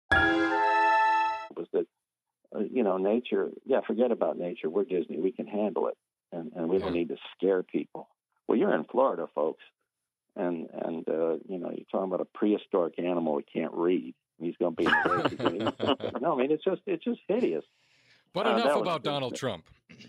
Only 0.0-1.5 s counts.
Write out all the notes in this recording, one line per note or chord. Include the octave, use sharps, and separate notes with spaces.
E4 G#4 C5 G5 F6 G#6
E5 A5 E6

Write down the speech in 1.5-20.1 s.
Was that uh, you know nature? Yeah, forget about nature. We're Disney. We can handle it, and, and we don't need to scare people. Well, you're in Florida, folks, and and uh, you know you're talking about a prehistoric animal who can't read. He's going to be in the no, I mean it's just it's just hideous. But uh, enough about Donald Trump.